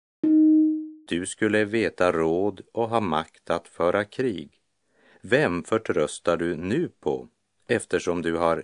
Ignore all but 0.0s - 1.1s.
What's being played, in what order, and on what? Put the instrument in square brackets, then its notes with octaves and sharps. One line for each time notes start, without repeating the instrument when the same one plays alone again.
[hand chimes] D#4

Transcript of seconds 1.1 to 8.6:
du skulle veta råd och ha makt att föra krig. Vem förtröstar du nu på, eftersom du har